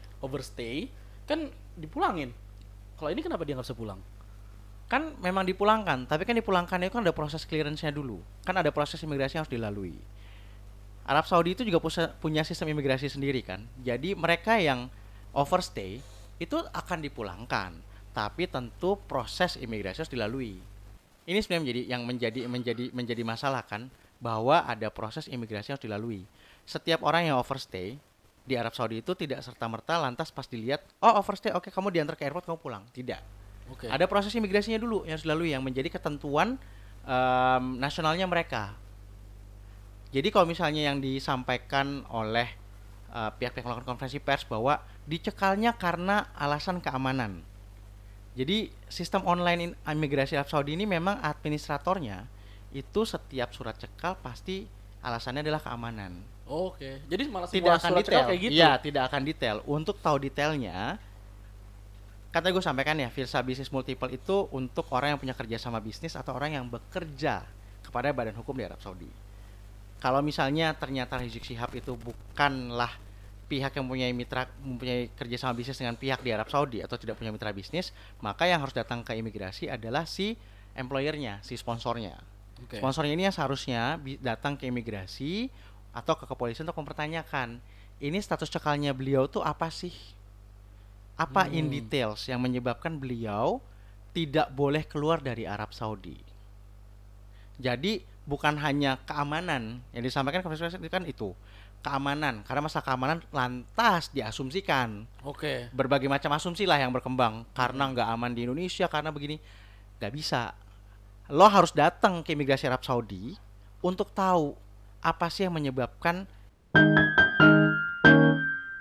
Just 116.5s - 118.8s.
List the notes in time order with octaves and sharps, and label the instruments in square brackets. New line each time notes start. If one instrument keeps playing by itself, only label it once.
[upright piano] D#3 G#3 D#4 G6
G#6
G6
D#3 G#3 D#4 F6
D#3 A#3 C#4 G6